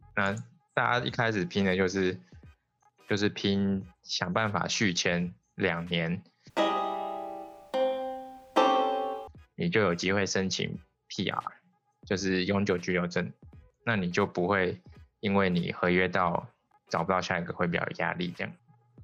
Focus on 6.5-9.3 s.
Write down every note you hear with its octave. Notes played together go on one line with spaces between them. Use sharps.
G3 E4 G#4 D#5
C4
C4 C#4 G4 A4 C5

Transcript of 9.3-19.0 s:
你就有机会申请 PR，就是永久居留证。那你就不会因为你合约到找不到下一个会比较有压力这样。